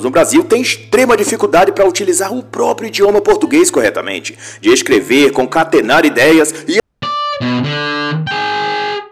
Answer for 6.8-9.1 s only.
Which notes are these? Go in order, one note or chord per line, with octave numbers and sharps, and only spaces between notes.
D5
B2
D3
G#4 G5